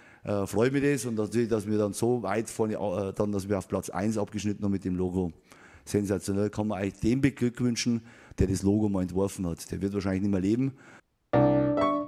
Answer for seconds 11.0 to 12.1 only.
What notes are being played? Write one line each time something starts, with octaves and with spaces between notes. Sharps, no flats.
C2 D4 D5
E5 C#6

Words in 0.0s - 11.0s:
äh, freue mich das und natürlich, dass wir dann so weit vorne, äh, dann, dass wir auf Platz 1 abgeschnitten haben mit dem Logo. sensationell. Kann man eigentlich den beglückwünschen, der das Logo mal entworfen hat. Der wird wahrscheinlich nicht mehr leben,